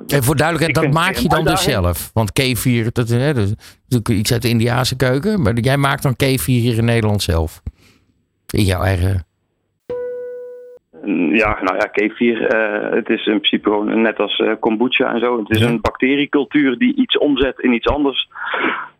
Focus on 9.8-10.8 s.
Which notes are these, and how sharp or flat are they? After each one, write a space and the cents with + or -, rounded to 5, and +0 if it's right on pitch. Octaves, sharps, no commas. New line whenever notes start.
B4 -5